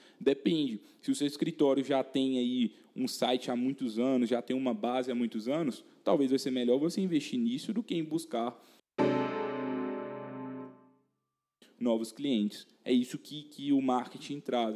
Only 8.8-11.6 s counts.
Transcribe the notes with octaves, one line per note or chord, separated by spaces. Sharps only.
C3 F#3 G#3 D4 A4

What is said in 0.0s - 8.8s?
Depende. Se o seu escritório já tem aí um site há muitos anos, já tem uma base há muitos anos, talvez vai ser melhor você investir nisso do que em buscar